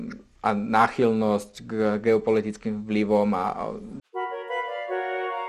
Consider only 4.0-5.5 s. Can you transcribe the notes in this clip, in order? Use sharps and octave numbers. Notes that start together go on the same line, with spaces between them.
F#4 A#4 B5
A#4 C#5
B4 F5 B5
D5 F5
F#4 A#4 C#5 C#6
F5 A#5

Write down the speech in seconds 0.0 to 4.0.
a náchylnosť k geopolitickým vplyvom a, a